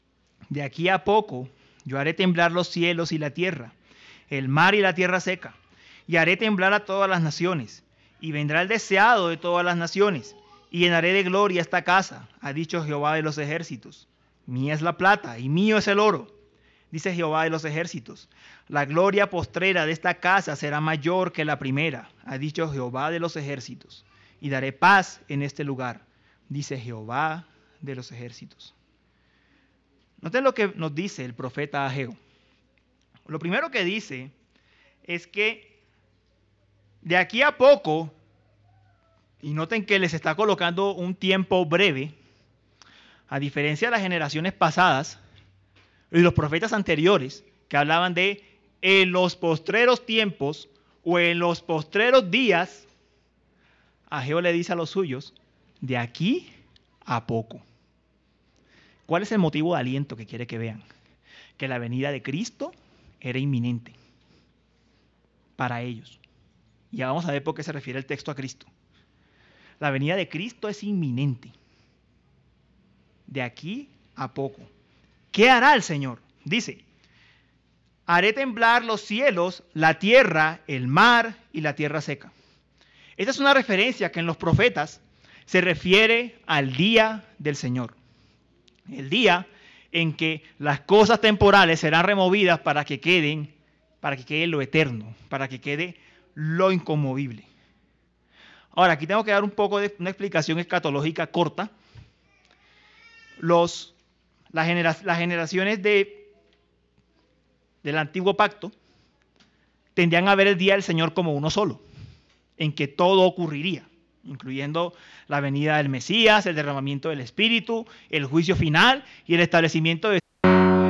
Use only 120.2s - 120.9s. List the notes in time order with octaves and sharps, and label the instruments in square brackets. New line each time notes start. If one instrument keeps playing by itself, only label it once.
[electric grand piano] F#2 F#3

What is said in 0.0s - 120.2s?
De aquí a poco yo haré temblar los cielos y la tierra, el mar y la tierra seca, y haré temblar a todas las naciones, y vendrá el deseado de todas las naciones, y llenaré de gloria esta casa, ha dicho Jehová de los ejércitos. Mía es la plata y mío es el oro, dice Jehová de los ejércitos. La gloria postrera de esta casa será mayor que la primera, ha dicho Jehová de los ejércitos. Y daré paz en este lugar, dice Jehová de los ejércitos. Noten lo que nos dice el profeta Ageo. Lo primero que dice es que de aquí a poco, y noten que les está colocando un tiempo breve, a diferencia de las generaciones pasadas y los profetas anteriores que hablaban de en los postreros tiempos o en los postreros días, Ageo le dice a los suyos, de aquí a poco. ¿Cuál es el motivo de aliento que quiere que vean? Que la venida de Cristo era inminente para ellos. Ya vamos a ver por qué se refiere el texto a Cristo. La venida de Cristo es inminente. De aquí a poco. ¿Qué hará el Señor? Dice, haré temblar los cielos, la tierra, el mar y la tierra seca. Esta es una referencia que en los profetas se refiere al día del Señor. El día en que las cosas temporales serán removidas para que queden, para que quede lo eterno, para que quede lo inconmovible. Ahora, aquí tengo que dar un poco de una explicación escatológica corta. Los, las, generaciones de, del antiguo pacto tendrían a ver el día del Señor como uno solo, en que todo ocurriría incluyendo la venida del Mesías, el derramamiento del Espíritu, el juicio final y el establecimiento de